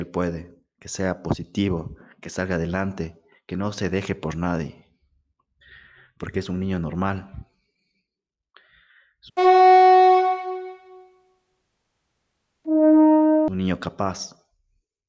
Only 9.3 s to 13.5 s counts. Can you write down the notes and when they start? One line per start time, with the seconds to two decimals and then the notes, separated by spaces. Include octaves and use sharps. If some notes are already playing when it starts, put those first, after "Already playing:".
9.38 F#4
12.67 D#4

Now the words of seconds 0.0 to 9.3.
él puede, que sea positivo, que salga adelante, que no se deje por nadie. Porque es un niño normal, es